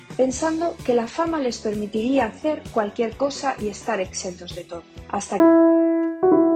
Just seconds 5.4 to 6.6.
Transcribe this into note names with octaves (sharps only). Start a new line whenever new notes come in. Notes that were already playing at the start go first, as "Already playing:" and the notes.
Already playing: E4
F#4
E4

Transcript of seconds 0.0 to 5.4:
pensando que la fama les permitiría hacer cualquier cosa y estar exentos de todo, hasta